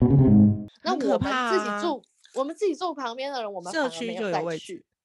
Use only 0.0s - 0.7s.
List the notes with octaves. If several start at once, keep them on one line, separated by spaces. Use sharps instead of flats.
B2
C#3
C3
G#2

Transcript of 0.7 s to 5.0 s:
那我们自己住，我们自己住旁边的人，我们反而没有再去。